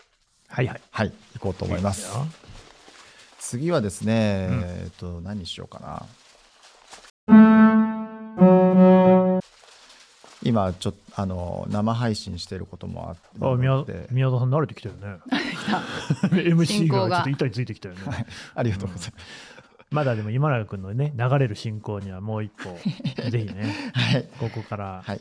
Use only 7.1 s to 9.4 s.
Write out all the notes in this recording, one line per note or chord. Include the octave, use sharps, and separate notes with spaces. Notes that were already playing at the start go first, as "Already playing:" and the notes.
A3
F#3
F#3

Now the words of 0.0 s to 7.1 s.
はいはい。はい、行こうと思います。次はですね、うんえっと、何にしようかな。